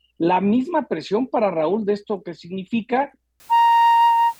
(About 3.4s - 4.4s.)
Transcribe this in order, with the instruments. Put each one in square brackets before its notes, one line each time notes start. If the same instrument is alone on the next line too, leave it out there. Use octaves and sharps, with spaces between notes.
[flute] A#5